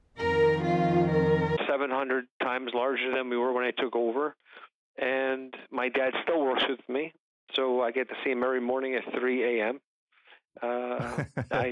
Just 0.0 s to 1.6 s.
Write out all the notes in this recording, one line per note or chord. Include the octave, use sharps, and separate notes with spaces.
F2 D#3 A#4
F4
A#4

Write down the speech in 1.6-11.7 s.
700 times larger than we were when I took over. And my dad still works with me, so I get to see him every morning at 3 a.m. Uh, I